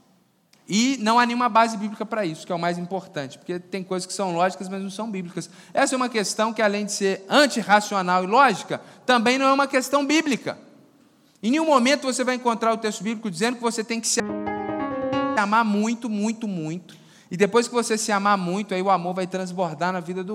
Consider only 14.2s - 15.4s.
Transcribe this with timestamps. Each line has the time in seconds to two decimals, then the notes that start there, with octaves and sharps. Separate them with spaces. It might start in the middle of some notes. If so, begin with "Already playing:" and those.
Already playing: G#3
14.29 D#4
14.47 G#4
14.57 G4
14.69 D#4
14.79 C#4
14.91 C4
15.02 C4
15.13 C#4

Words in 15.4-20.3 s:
amar muito, muito, muito. E depois que você se amar muito, aí o amor vai transbordar na vida do